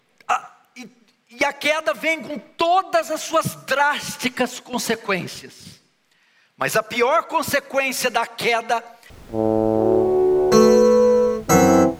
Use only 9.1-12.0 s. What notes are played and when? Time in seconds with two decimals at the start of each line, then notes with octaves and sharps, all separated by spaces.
9.32 A2
9.77 D2 F#4
10.52 A3 B4
11.50 F#2 E3 C4 E4 E5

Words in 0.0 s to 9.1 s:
a, e, e a queda vem com todas as suas drásticas consequências. Mas a pior consequência da queda